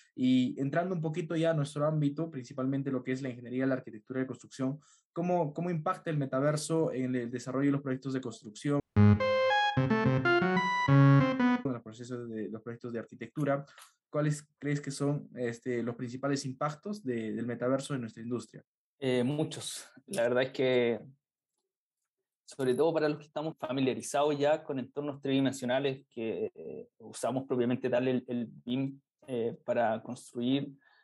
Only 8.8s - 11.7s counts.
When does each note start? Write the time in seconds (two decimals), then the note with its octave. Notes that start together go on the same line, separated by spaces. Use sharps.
8.96 G#2
9.20 C5
9.50 G#5
9.77 C3
9.90 A3
10.06 C3
10.25 F4
10.41 F#3
10.57 B5
10.88 C#3
11.20 C4
11.39 B3